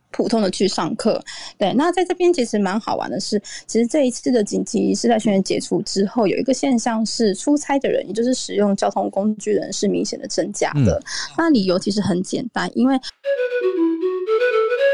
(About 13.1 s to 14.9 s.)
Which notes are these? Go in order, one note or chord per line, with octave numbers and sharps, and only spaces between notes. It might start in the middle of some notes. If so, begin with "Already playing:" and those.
C#5
B4
B4
F#4
E4
F#4
A4
B4
A4
B4
C#5